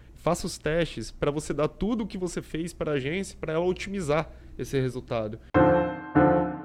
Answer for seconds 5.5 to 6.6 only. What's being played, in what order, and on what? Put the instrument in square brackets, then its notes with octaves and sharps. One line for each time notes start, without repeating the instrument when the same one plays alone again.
[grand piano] D#2 D3 F3 C4 C5
D#2 D3 F3 C4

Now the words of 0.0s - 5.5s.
Faça os testes para você dar tudo o que você fez para a agência para ela otimizar esse resultado.